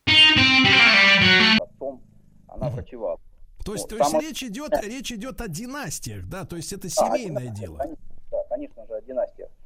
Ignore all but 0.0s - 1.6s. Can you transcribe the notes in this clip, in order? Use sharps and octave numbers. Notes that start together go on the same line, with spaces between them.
D#4
C4
G3
C4
A#3
A3
G3
F#3
A3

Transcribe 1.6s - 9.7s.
отцом. Она врачевала. То есть, вот, то есть речь идет, речь идет о династиях, да, то есть это семейное да, дело. Конечно, да, конечно же, о династиях.